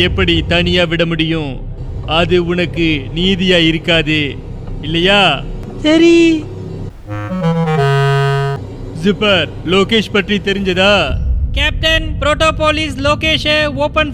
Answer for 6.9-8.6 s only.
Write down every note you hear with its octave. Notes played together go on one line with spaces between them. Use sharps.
G#2
F#3
E3
E3
D#3
C#3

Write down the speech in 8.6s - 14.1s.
ஜிப்பர் லோகேஷ் பற்றி தெரிஞ்சதா? கேப்டன் புரோட்டோபோலிஸ் லோகேஷ ஓபன்